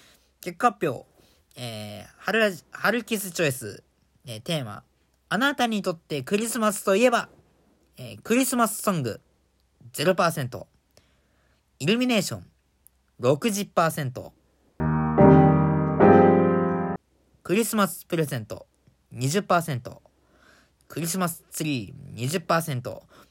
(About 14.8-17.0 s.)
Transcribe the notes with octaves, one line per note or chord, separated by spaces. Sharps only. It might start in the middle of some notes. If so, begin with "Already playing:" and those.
Already playing: D#2 D#3
F2 D#3 G3 D4 G4
G2 F3 G#3 C4 G4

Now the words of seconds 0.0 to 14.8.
結果発表。えー、春ラジ、春キスチョイス、えー、テーマ。あなたにとってクリスマスといえば、えー、クリスマスソング0%。イルミネーション60%。